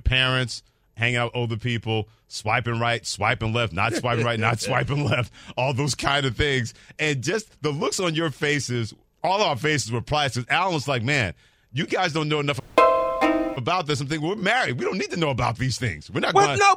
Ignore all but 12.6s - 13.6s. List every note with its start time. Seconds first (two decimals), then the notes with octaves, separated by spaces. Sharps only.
12.78 C5 D#5 E5 C6
13.21 C4 D#4 E4